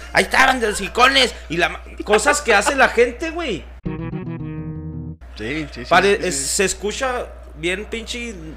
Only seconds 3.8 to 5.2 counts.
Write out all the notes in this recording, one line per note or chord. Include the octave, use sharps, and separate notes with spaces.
B1 D#3 F#3
E3
B2
D#3 F#3
B2 E3
E1 D#3
E2
E2
B2